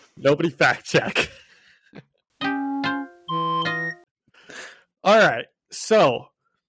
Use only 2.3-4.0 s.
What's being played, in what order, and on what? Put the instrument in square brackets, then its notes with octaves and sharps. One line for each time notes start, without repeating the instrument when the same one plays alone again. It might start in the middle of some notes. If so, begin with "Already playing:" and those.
[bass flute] C#4 [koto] G4 D#5
[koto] F4 C5
[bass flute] E3 [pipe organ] C6
[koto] F4 D#5 [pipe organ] A#6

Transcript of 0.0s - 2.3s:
Nobody fact check.